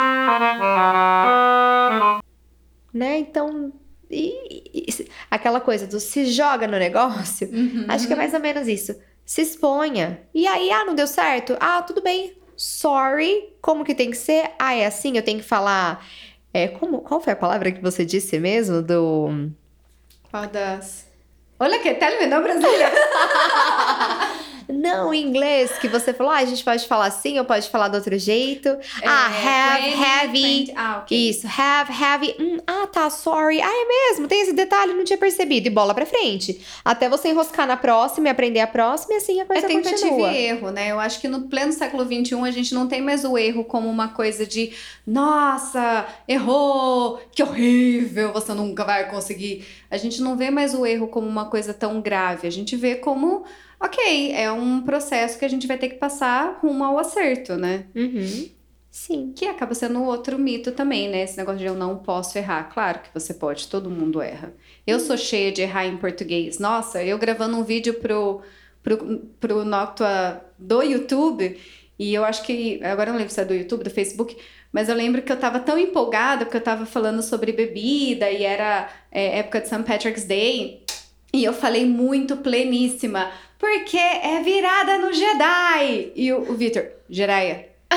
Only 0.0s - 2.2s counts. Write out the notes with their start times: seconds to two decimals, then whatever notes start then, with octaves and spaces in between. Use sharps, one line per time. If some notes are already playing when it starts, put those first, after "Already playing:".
Already playing: C4
0.28 A#3
0.39 A#3
0.60 G3
0.76 F#3
0.93 F#3
1.24 B3
1.89 A3
1.99 G#3